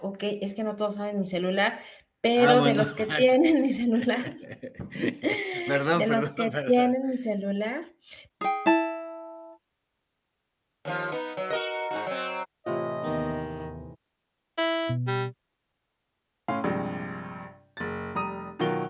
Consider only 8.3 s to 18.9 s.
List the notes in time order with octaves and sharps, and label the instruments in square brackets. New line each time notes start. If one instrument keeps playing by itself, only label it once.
[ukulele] G#4 G5
E4 A5
[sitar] D#2 F3 F4
B3 D#4
F#3
F#4 A#4 D#5
G#2 D#4 F#4
F#3 C4
[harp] A2 C3 E3 [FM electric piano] F4 [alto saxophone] D#5
[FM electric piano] D#2 B3 [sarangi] D#3
[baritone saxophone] E4
[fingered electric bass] B2
[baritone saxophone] G3
[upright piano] A2 C#4 F5 C6
A#1 G2 C3 G#3
F#1 A6
F1 G3 A#5 D#6 D#7
B2 D#3 F#3 F4 A#4 G7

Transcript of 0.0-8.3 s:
Ok, es que no todos saben mi celular, pero ah, de los que tienen mi celular. perdón, de los que tienen mi celular,